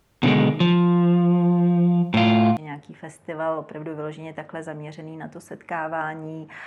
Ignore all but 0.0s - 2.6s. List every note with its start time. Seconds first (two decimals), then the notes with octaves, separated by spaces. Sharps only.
0.23 B2 D3 D#3 G#3
0.60 F3
2.14 A2 F4